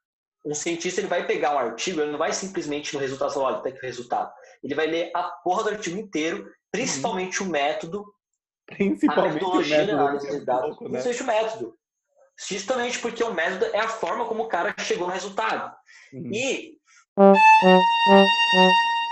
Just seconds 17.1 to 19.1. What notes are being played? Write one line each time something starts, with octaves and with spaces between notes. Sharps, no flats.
G3
A5
F#3 A#5
G3
F#3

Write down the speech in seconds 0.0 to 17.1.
um cientista ele vai pegar um artigo, ele não vai simplesmente no resultado falar, olha, tá aqui o resultado. Ele vai ler a porra do artigo inteiro, principalmente uhum. o método, principalmente a metodologia o método, de dados, né? principalmente o método. Justamente porque o método é a forma como o cara chegou no resultado. Uhum. E